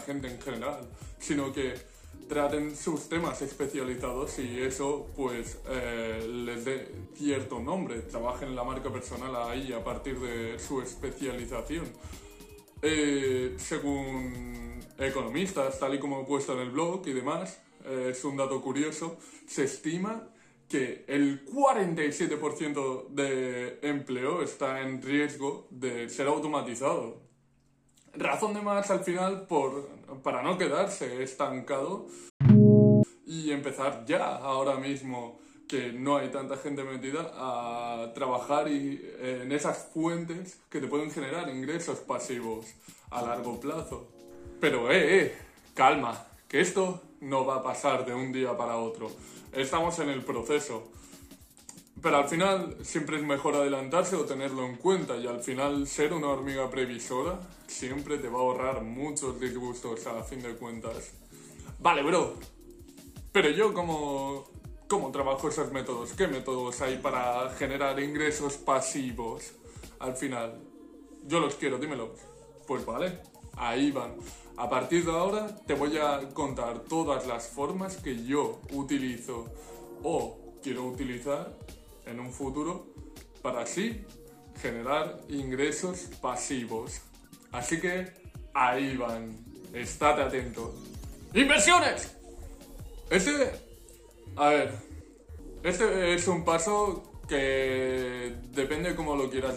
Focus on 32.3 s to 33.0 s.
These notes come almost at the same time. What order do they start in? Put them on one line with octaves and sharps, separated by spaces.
C#3 A#2 G#3